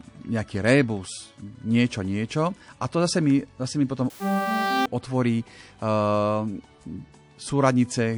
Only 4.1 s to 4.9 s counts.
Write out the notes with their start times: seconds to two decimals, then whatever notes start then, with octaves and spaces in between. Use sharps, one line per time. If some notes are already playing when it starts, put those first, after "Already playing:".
4.21 G3 G4
4.46 A3
4.69 C4